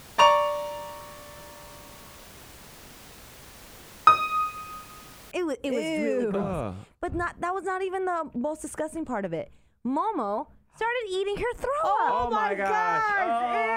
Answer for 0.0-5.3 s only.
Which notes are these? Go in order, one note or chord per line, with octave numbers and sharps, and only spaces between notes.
D5 A#5 C#6 F7
D#6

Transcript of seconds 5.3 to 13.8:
It was it was really gross. But not that was not even the most disgusting part of it. Momo started eating her throw oh up. Oh my gosh.